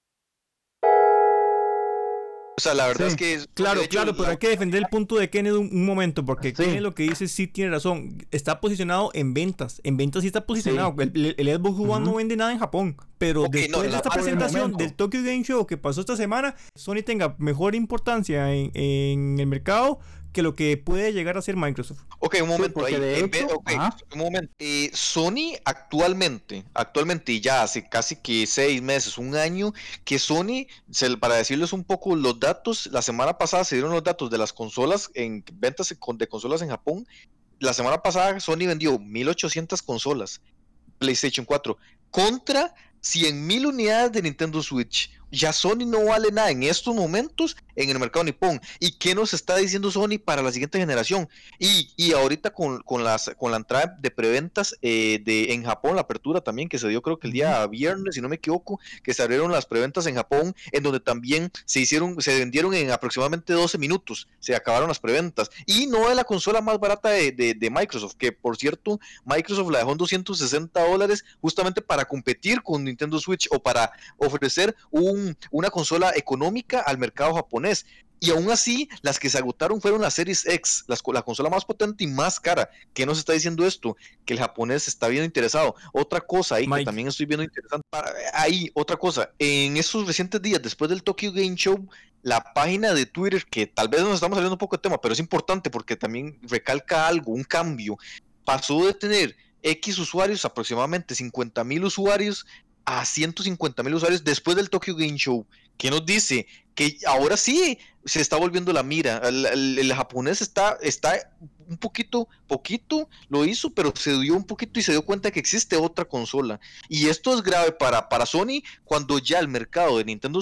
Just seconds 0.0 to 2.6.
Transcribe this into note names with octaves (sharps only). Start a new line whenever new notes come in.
G#4 A#4 B4 E5 F#5 G#5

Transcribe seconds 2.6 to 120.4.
sea, la verdad es que... Claro, claro, pero hay que defender el punto de Kennedy un, momento, porque sí. lo que dice sí tiene razón. Está posicionado en ventas. En ventas sí está posicionado. El, el, Xbox One no vende nada en Japón. Pero después de esta presentación del Tokyo Game Show que pasó esta semana, Sony tenga mejor importancia en, en el mercado que lo que puede llegar a ser Microsoft. Ok, un momento ahí. un momento. Eh, Sony actualmente, actualmente ya hace casi que seis meses, un año, que Sony, para decirles un poco los datos, la semana pasada se dieron los datos de las consolas en ventas de consolas en Japón. La semana pasada Sony vendió 1800 consolas, PlayStation 4, contra 100.000 unidades de Nintendo Switch. Ya Sony no vale nada en estos momentos en el mercado nipón. ¿Y qué nos está diciendo Sony para la siguiente generación? Y, ahorita con, las, con la entrada de preventas eh, de, en Japón, la apertura también que se dio creo que el día viernes, si no me equivoco, que se abrieron las preventas en Japón, en donde también se hicieron, se vendieron en aproximadamente 12 minutos, se acabaron las preventas. Y no es la consola más barata de, de Microsoft, que por cierto, Microsoft la dejó en 260 dólares justamente para competir con Nintendo Switch o para ofrecer un, una consola económica al mercado japonés. Y aún así, las que se agotaron fueron las Series X, la consola más potente y más cara. ¿Qué nos está diciendo esto? Que el japonés está bien interesado. Otra cosa ahí que también estoy viendo interesante. ahí, otra cosa. En esos recientes días, después del Tokyo Game Show, la página de Twitter, que tal vez nos estamos saliendo un poco de tema, pero es importante porque también recalca algo, un cambio. Pasó de tener X usuarios, aproximadamente 50 mil usuarios, a 150 mil usuarios después del Tokyo Game Show. ¿Qué nos dice? Que ahora sí se está volviendo la mira. El, japonés está, está un poquito, poquito lo hizo, pero se dio un poquito y se dio cuenta que existe otra consola. Y esto es grave para, para Sony cuando ya el mercado de Nintendo